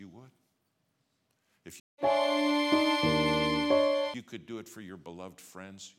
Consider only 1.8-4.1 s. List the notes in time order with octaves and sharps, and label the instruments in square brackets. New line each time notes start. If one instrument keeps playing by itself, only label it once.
[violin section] D4 C6 [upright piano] C#5 E5 G#5
[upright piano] D#4
D#2 A#4
C#5 D#5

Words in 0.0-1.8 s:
you would. If